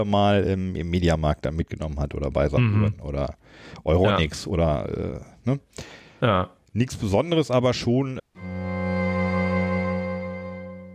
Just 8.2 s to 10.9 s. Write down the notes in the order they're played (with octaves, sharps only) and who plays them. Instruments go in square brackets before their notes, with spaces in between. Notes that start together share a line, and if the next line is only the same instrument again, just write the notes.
[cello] F#2 C5